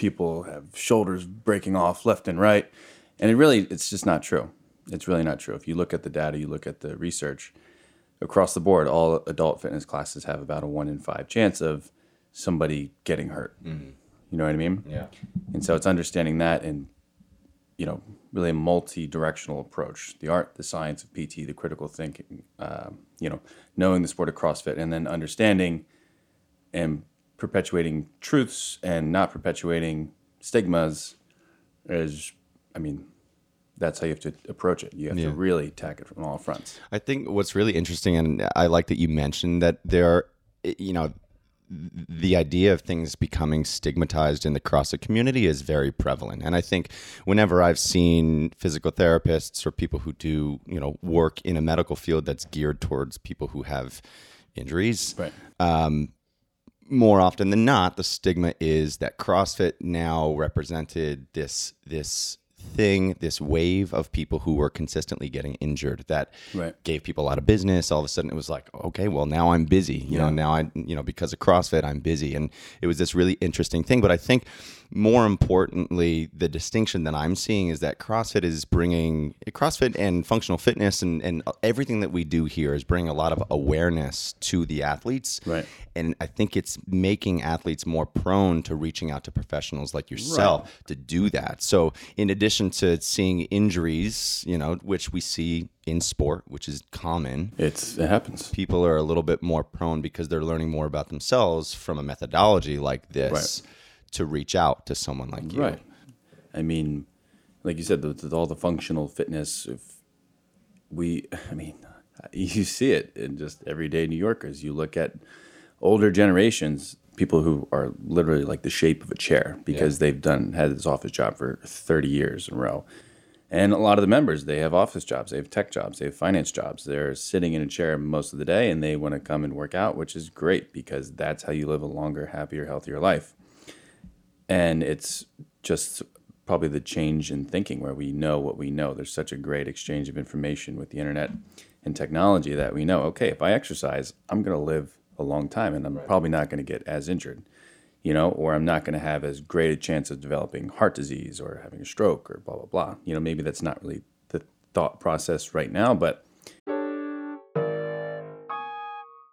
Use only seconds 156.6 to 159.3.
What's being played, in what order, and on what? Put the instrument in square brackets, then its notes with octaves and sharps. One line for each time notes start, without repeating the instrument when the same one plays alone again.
[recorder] D4 [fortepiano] G4 A4 C#5
[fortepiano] G#1 [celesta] A#4 [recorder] D5
[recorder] G#5 [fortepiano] C#6 D#6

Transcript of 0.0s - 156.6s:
People have shoulders breaking off left and right. And it really, it's just not true. It's really not true. If you look at the data, you look at the research across the board, all adult fitness classes have about a one in five chance of somebody getting hurt. You know what I mean? Yeah. And so it's understanding that and, you know, really a multi directional approach the art, the science of PT, the critical thinking, um, you know, knowing the sport of CrossFit, and then understanding and perpetuating truths and not perpetuating stigmas is, I mean, that's how you have to approach it. You have Yeah. to really attack it from all fronts. I think what's really interesting, and I like that you mentioned that there, are, you know, the idea of things becoming stigmatized in the CrossFit community is very prevalent. And I think whenever I've seen physical therapists or people who do, you know, work in a medical field that's geared towards people who have injuries, Right. Um, more often than not, the stigma is that CrossFit now represented this this thing, this wave of people who were consistently getting injured that Right. gave people a lot of business. All of a sudden, it was like, okay, well, now I'm busy. You know, now I, you know, because of CrossFit, I'm busy, and it was this really interesting thing. But I think more importantly, the distinction that I'm seeing is that CrossFit is bringing CrossFit and functional fitness and, and everything that we do here is bringing a lot of awareness to the athletes. Right. And I think it's making athletes more prone to reaching out to professionals like yourself to do that. So, in addition to seeing injuries, you know, which we see in sport, which is common, It's it happens. people are a little bit more prone because they're learning more about themselves from a methodology like this to reach out to someone like you. Right. I mean, like you said, all the functional fitness, if we, I mean, you see it in just everyday New Yorkers. You look at older generations, people who are literally like the shape of a chair because they've done had this office job for 30 years in a row. And a lot of the members, they have office jobs, they have tech jobs, they have finance jobs. They're sitting in a chair most of the day and they want to come and work out, which is great because that's how you live a longer, happier, healthier life. And it's just probably the change in thinking where we know what we know. There's such a great exchange of information with the internet and technology that we know, okay, if I exercise, I'm going to live a long time and I'm probably not going to get as injured, you know, or I'm not going to have as great a chance of developing heart disease or having a stroke or blah, blah, blah. You know, maybe that's not really the thought process right now, but